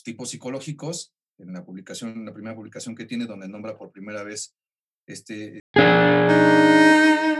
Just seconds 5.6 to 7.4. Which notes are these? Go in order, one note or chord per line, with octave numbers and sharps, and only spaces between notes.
D4 G#4
D#4